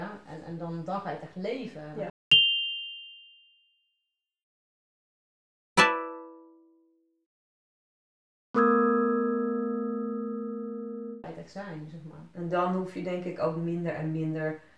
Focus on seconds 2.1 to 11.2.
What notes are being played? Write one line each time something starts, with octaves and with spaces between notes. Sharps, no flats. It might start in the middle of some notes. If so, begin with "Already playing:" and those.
F7 G7
E4 B4 D5 E5 A5
A3 B3 A#4 D#6 E6 G#6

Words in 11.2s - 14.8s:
ga je het echt zijn, zeg maar. En dan hoef je denk ik ook minder en minder.